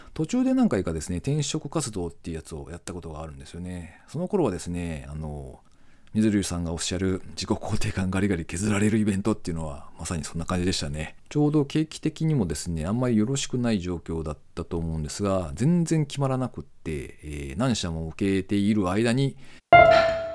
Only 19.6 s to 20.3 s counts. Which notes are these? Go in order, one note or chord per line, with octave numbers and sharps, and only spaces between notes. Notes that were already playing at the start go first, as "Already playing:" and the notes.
F5
E5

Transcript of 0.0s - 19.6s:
途中で何回かですね、転職活動っていうやつをやったことがあるんですよね。その頃はですね、あの、水流さんがおっしゃる自己肯定感ガリガリ削られるイベントっていうのはまさにそんな感じでしたね。ちょうど景気的にもですね、あんまりよろしくない状況だったと思うんですが、全然決まらなくって、えー何社も受けている間に、